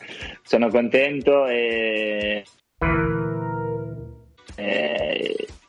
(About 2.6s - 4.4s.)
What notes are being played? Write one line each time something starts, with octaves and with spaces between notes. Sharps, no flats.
D2 A#2 E3 A#4 B4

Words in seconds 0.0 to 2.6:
sono contento e,